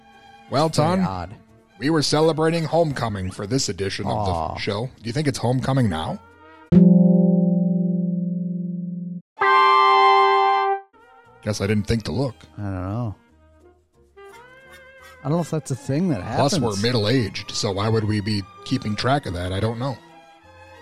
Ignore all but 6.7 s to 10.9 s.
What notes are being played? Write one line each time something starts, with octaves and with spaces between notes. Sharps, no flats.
F3 G3
G4 A5 C6